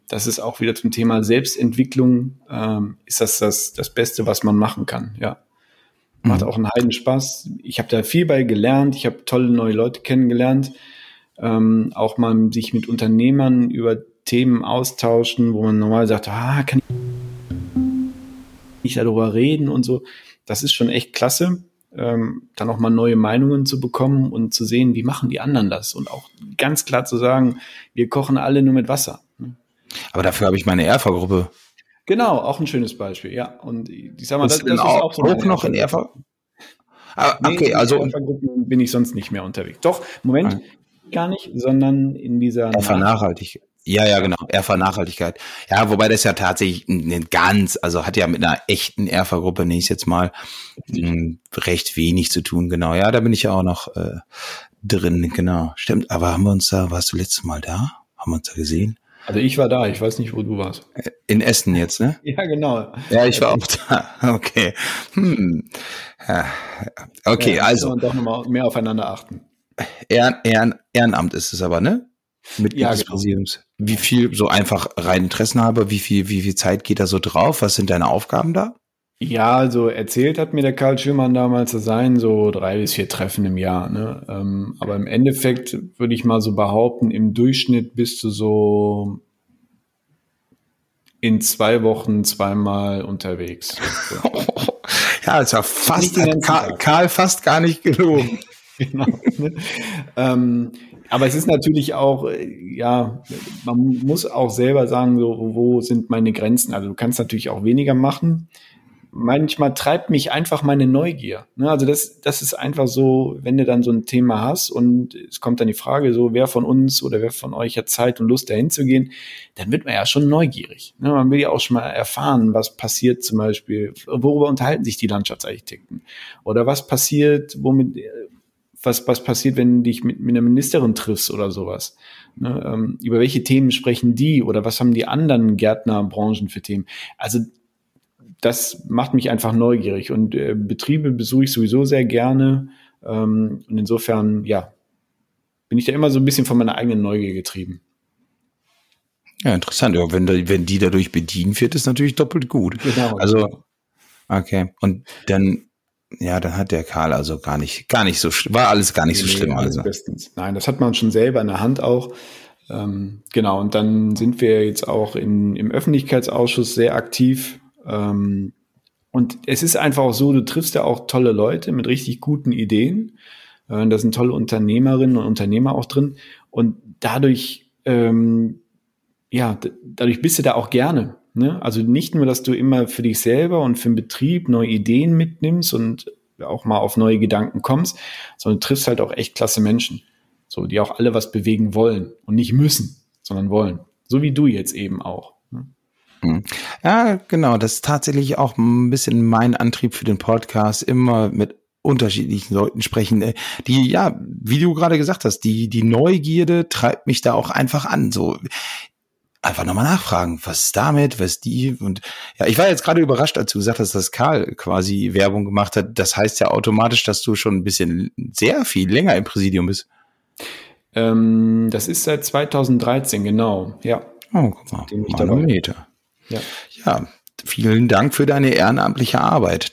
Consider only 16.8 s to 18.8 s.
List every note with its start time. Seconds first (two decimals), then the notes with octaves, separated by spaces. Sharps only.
16.90 B2
17.50 F2
17.76 C4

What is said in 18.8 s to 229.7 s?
ich darüber reden und so das ist schon echt klasse, ähm, dann auch mal neue Meinungen zu bekommen und zu sehen, wie machen die anderen das und auch ganz klar zu sagen, wir kochen alle nur mit Wasser. Ne? Aber dafür habe ich meine Erfa-Gruppe. Genau, auch ein schönes Beispiel, ja. Und ich sag mal, das, das ist auch, so auch noch in Erfa. Ah, okay, nee, also in bin ich sonst nicht mehr unterwegs. Doch, Moment, okay. gar nicht, sondern in dieser Erfa Nachhaltigkeit. Ja, ja, genau. Erfa Nachhaltigkeit. Ja, wobei das ja tatsächlich ein ganz, also hat ja mit einer echten Erfa-Gruppe, nenne ich jetzt mal, recht wenig zu tun, genau. Ja, da bin ich ja auch noch äh, drin, genau. Stimmt, aber haben wir uns da, warst du letztes Mal da? Haben wir uns da gesehen? Also ich war da, ich weiß nicht, wo du warst. Äh, in Essen jetzt, ne? ja, genau. Ja, ich war auch da. Okay. Hm. Okay, ja, also. Muss man doch nochmal mehr aufeinander achten. Ehren, Ehren, Ehrenamt ist es aber, ne? Mitglied ja, des genau. Präsidiums. Wie viel, so einfach rein Interessen habe, wie viel, wie viel Zeit geht da so drauf? Was sind deine Aufgaben da? Ja, also erzählt hat mir der Karl Schürmann damals, das seien so drei bis vier Treffen im Jahr. Ne? Ähm, aber im Endeffekt würde ich mal so behaupten, im Durchschnitt bist du so in zwei Wochen zweimal unterwegs. ja, ist ja fast, Karl, Karl fast gar nicht gelogen. genau. Ne? ähm, aber es ist natürlich auch, äh, ja, man muss auch selber sagen, so, wo sind meine Grenzen? Also du kannst natürlich auch weniger machen. Manchmal treibt mich einfach meine Neugier. Ne? Also das, das ist einfach so, wenn du dann so ein Thema hast und es kommt dann die Frage so, wer von uns oder wer von euch hat Zeit und Lust dahin zu gehen, dann wird man ja schon neugierig. Ne? Man will ja auch schon mal erfahren, was passiert zum Beispiel, worüber unterhalten sich die Landschaftsarchitekten oder was passiert, womit was, was passiert, wenn du dich mit, mit einer Ministerin triffst oder sowas. Ne, ähm, über welche Themen sprechen die oder was haben die anderen Gärtnerbranchen für Themen? Also das macht mich einfach neugierig und äh, Betriebe besuche ich sowieso sehr gerne. Ähm, und insofern, ja, bin ich da immer so ein bisschen von meiner eigenen Neugier getrieben. Ja, interessant. Ja, wenn, wenn die dadurch bedient wird, ist natürlich doppelt gut. Genau. Also, okay. Und dann ja, dann hat der Karl also gar nicht, gar nicht so, war alles gar nicht nee, so schlimm. Also. Bestens. Nein, das hat man schon selber in der Hand auch. Ähm, genau, und dann sind wir jetzt auch in, im Öffentlichkeitsausschuss sehr aktiv. Ähm, und es ist einfach auch so, du triffst ja auch tolle Leute mit richtig guten Ideen. Äh, da sind tolle Unternehmerinnen und Unternehmer auch drin. Und dadurch, ähm, ja, dadurch bist du da auch gerne. Ne? Also nicht nur, dass du immer für dich selber und für den Betrieb neue Ideen mitnimmst und auch mal auf neue Gedanken kommst, sondern triffst halt auch echt klasse Menschen, so die auch alle was bewegen wollen und nicht müssen, sondern wollen. So wie du jetzt eben auch. Ne? Hm. Ja, genau. Das ist tatsächlich auch ein bisschen mein Antrieb für den Podcast, immer mit unterschiedlichen Leuten sprechen, äh, die, ja, wie du gerade gesagt hast, die, die Neugierde treibt mich da auch einfach an. So, einfach nochmal nachfragen, was ist damit, was ist die und ja, ich war jetzt gerade überrascht, als du gesagt hast, dass Karl quasi Werbung gemacht hat. Das heißt ja automatisch, dass du schon ein bisschen sehr viel länger im Präsidium bist. Ähm, das ist seit 2013, genau, ja. Oh, guck mal, Manometer. Ja. ja, vielen Dank für deine ehrenamtliche Arbeit.